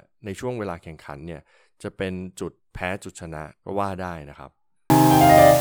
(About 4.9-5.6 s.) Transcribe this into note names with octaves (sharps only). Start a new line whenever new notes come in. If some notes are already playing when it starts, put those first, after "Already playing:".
Already playing: C3 D#3 G#5
G5
F5
D#5
D5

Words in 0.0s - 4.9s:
ในช่วงเวลาแข่งขันเนี่ยจะเป็นจุดแพ้จุดชนะก็ว่าได้นะครับ